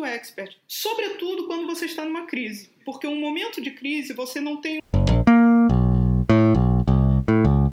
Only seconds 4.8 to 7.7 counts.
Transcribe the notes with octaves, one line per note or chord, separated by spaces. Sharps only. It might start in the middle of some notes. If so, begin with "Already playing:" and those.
F#1
A#1
A#3
B1
A2
B1
C2
A2
C#2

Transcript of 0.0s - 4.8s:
expert, sobretudo quando você está numa crise, porque um momento de crise você não tem